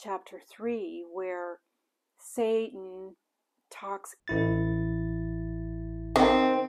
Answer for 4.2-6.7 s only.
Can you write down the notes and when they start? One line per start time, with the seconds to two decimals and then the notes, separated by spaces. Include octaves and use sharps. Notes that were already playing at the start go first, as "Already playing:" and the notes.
4.28 A1 E4 A6
6.16 D#3 C4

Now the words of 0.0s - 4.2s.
chapter 3 where Satan talks